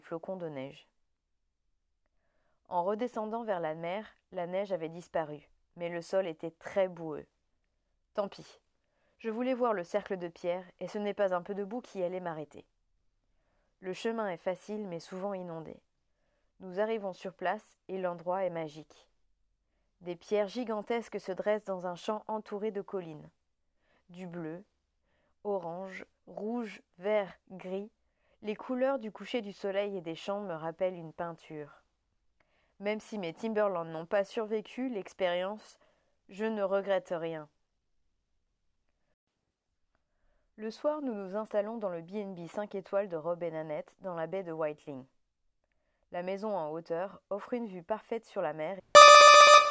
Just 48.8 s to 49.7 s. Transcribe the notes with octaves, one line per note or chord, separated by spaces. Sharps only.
D5 D6 D#6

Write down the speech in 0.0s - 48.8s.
flocons de neige. En redescendant vers la mer, la neige avait disparu, mais le sol était très boueux. Tant pis. Je voulais voir le cercle de pierre, et ce n'est pas un peu de boue qui allait m'arrêter. Le chemin est facile mais souvent inondé. Nous arrivons sur place et l'endroit est magique. Des pierres gigantesques se dressent dans un champ entouré de collines. Du bleu, orange, rouge, vert, gris, les couleurs du coucher du soleil et des champs me rappellent une peinture. Même si mes Timberland n'ont pas survécu l'expérience, je ne regrette rien. Le soir, nous nous installons dans le B&B 5 étoiles de Rob et Nanette dans la baie de Whiteling. La maison en hauteur offre une vue parfaite sur la mer